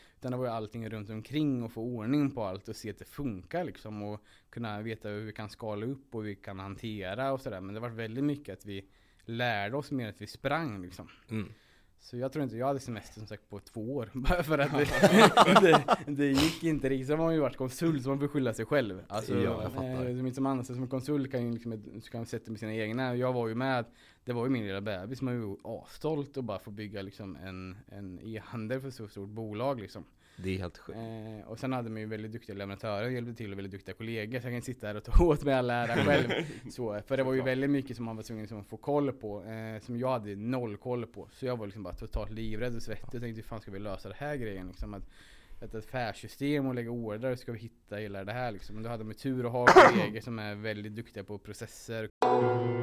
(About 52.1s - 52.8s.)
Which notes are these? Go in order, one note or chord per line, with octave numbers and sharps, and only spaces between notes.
B2 B3
A#2
B2